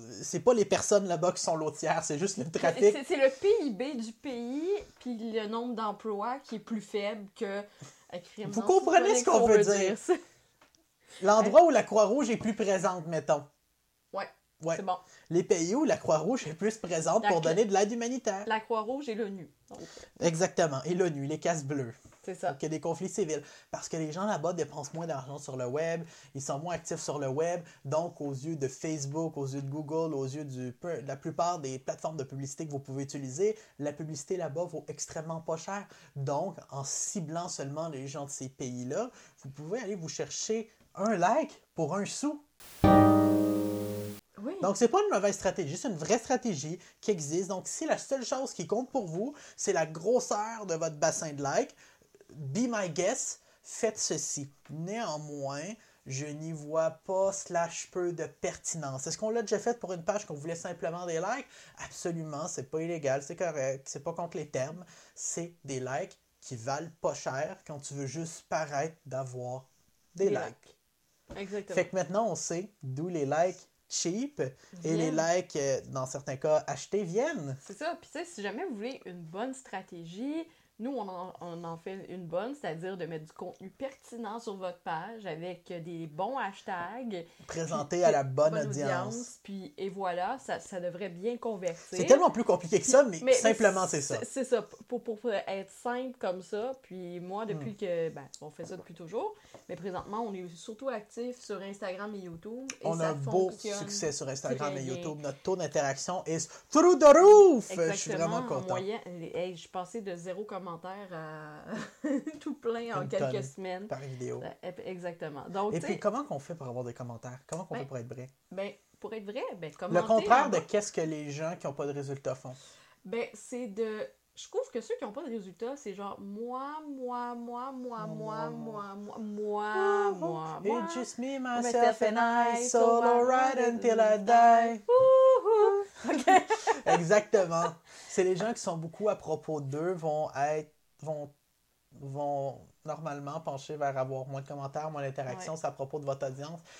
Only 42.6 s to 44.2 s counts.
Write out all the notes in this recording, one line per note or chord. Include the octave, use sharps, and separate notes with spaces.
G#2 G3 D#4 D5 G5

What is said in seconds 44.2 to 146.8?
Oui. Donc, c'est pas une mauvaise stratégie, c'est une vraie stratégie qui existe. Donc, si la seule chose qui compte pour vous, c'est la grosseur de votre bassin de likes, be my guest, faites ceci. Néanmoins, je n'y vois pas slash peu de pertinence. Est-ce qu'on l'a déjà fait pour une page qu'on voulait simplement des likes? Absolument, c'est pas illégal, c'est correct, c'est pas contre les termes. C'est des likes qui valent pas cher quand tu veux juste paraître d'avoir des, Des likes. Exactement. Fait que maintenant, on sait d'où les likes cheap et les likes, euh, dans certains cas, achetés viennent. C'est ça. Puis, tu sais, si jamais vous voulez une bonne stratégie, nous, on en, fait une bonne, c'est-à-dire de mettre du contenu pertinent sur votre page avec des bons hashtags. Présenté à la bonne, audience. Puis, et voilà, ça, ça devrait bien convertir. C'est tellement plus compliqué que ça, mais, simplement, c'est ça. C'est ça. Pour, pour, être simple comme ça, puis moi, hmm. depuis que. Ben, on fait ça depuis toujours, mais présentement, on est surtout actif sur Instagram et YouTube. On a un beau succès sur Instagram et YouTube. Notre taux d'interaction est through the roof! Exactement, je suis vraiment content. En moyenne, hey, je suis passée de 0, commentaires tout plein en quelques semaines. Par vidéo. Euh, exactement. Donc, Et puis, comment qu'on fait pour avoir des commentaires? Comment qu'on ben, fait pour être vrai? Ben, pour être vrai, ben, commenter... Le contraire de qu'est-ce que les gens qui n'ont pas de résultats font. Ben, c'est de je trouve que ceux qui n'ont pas de résultats, c'est genre moi, moi, moi, moi, moi, moi, moi, moi, moi, moi. It's just me, myself and I, solo ride until I die. OK. Exactement. C'est les gens qui sont beaucoup à propos d'eux vont être vont vont normalement pencher vers avoir moins de commentaires, moins d'interactions, Ouais. c'est à propos de votre audience.